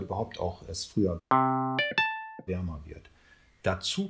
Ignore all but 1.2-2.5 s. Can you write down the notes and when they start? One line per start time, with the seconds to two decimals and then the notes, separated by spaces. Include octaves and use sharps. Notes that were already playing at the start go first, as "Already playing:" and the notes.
1.31 C3
1.79 D5
1.98 A5